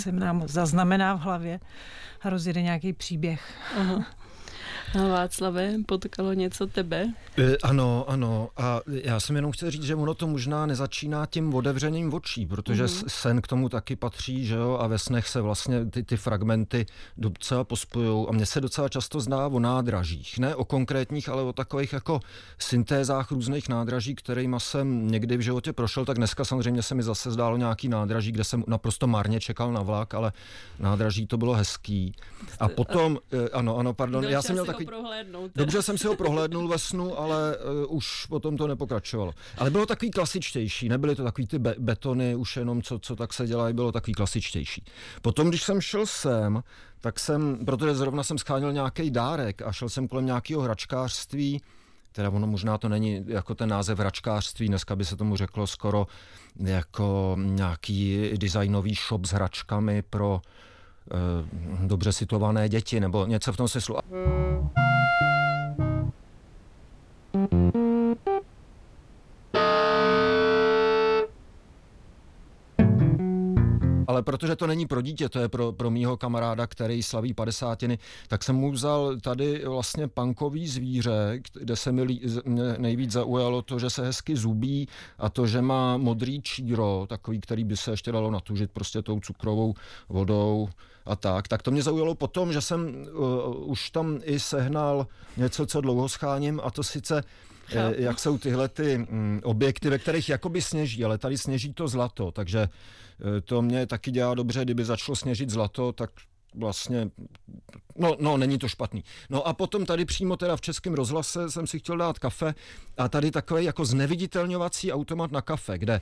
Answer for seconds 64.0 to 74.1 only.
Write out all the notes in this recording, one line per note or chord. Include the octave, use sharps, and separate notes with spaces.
F#3
C#2 D3 D#3
C3 D#3 A#3 F5
D3
F#1 B2 D#3 D#4
G3
F2
A#3
G4
A4 D#5
G#2 B2 F#3 A3
F#1 B2 D3 E3
F#3
A#1 F2 A#2
F2 C3